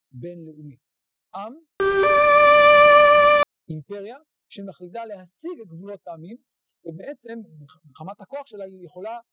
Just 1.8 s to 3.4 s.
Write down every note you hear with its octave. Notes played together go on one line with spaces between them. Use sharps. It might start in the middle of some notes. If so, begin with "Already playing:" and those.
Already playing: G4
D5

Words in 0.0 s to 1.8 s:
בינלאומי. עם,